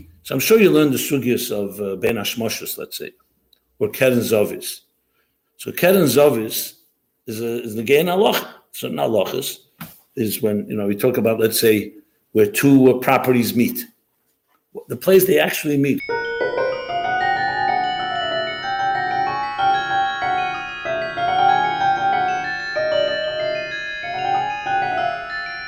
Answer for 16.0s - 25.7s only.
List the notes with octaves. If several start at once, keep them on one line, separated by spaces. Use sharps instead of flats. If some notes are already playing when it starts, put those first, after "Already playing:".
Already playing: C#7
A#4 F#6
G7
B4 B6
C5 D7
D#6
F5 D#6
F#5 F#6
G5 A#6
G5 A6
G#5
G5 A6
F#5 C#7
F#7
F#5 E6
F5
F#7
E5
E5 A6
C#7
G5 G6
G5 G6
F#5 A#6
G5 D7
G#5 C#6
B6
G5 F6
G#6
G5 G#6
G#6
F#5 B6
D#7
D#6
D#6
E5 G6
B6
F5 F6
F#5
G5 F6
G#5 G#6
C#7
G5 G6
G5 G6
F#5 B6
E7
A6
A6
D#5 D7
D5 F#7
D#5 A6
D#5 G7
E5 C7
D#7
G#6
G#6
F5 C#7
F#5
F7
G5
G#5 D#6
D#7
G5 F#6
F#5 B6
E5
F5 E6
E6
A6
D7